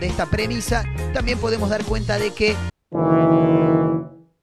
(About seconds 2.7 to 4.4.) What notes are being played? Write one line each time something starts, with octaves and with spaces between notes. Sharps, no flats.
F#1 D#3 E3